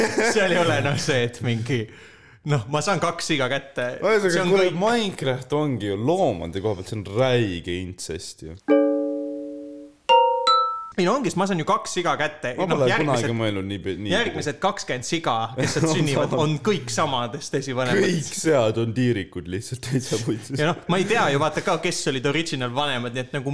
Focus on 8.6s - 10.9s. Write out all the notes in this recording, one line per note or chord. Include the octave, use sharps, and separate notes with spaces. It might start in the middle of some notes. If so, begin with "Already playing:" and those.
D4 A4 C#5
B4 C5 A#5
E6